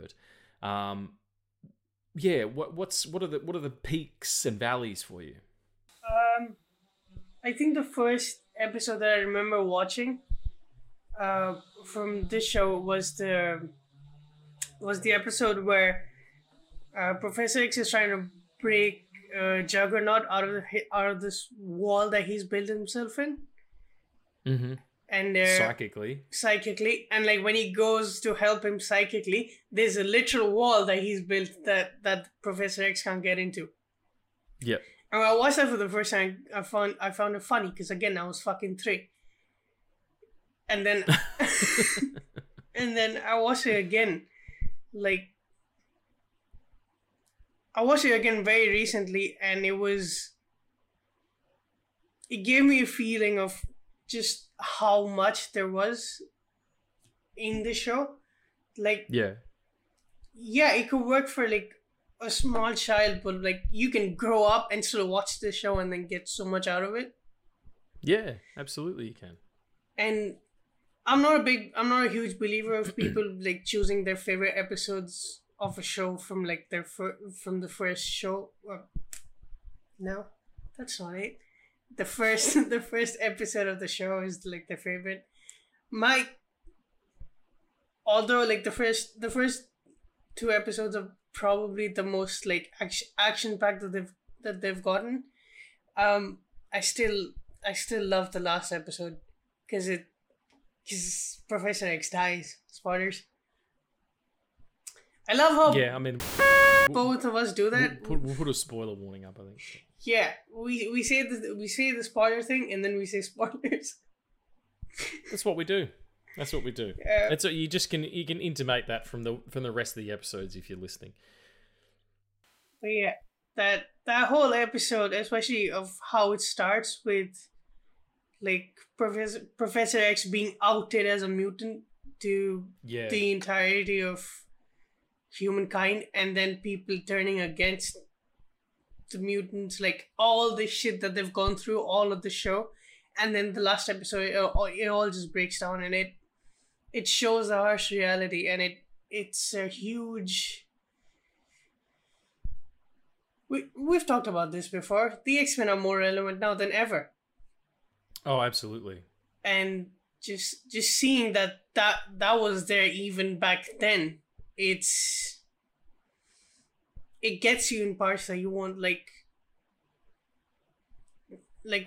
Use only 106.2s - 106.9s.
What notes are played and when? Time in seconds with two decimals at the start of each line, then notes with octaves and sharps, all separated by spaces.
106.40 C#5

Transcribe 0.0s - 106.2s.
it. Um, yeah, what what's what are the what are the peaks and valleys for you? Um, I think the first episode that I remember watching uh, from this show was the was the episode where uh, Professor X is trying to break uh, Juggernaut out of the, out of this wall that he's built himself in, Mm-hmm. and uh, Psychically, psychically, and like when he goes to help him psychically, there's a literal wall that he's built that that Professor X can't get into. Yeah. And when I watched that for the first time, I found I found it funny because again I was fucking three, and then and then I watched it again, like I watched it again very recently, and it was it gave me a feeling of just how much there was in the show, like Yeah. yeah, it could work for like a small child, but like you can grow up and still watch the show and then get so much out of it. Yeah, absolutely you can. And I'm not a big, I'm not a huge believer of people like choosing their favorite episodes of a show from like their fir- from the first show. Well, no, that's not it. The first, the first episode of the show is like their favorite. My, although like the first, the first two episodes are probably the most like action action packed that they've that they've gotten. Um, I still I still love the last episode because it because Professor X dies. Spoilers. I love how Yeah, I mean,